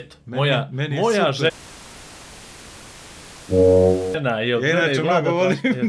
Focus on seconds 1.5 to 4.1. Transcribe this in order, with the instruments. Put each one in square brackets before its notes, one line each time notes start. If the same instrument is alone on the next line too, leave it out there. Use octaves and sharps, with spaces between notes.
[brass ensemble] F#2